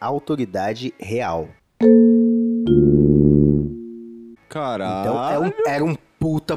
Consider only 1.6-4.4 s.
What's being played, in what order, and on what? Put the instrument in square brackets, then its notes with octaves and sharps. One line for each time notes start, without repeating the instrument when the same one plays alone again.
[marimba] A#3 A4 C5
[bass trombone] D2 [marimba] F4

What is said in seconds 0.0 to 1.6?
autoridade real.